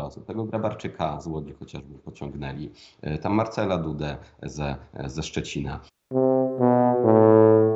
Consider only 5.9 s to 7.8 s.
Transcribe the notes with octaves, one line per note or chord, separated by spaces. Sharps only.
C3
B2
A2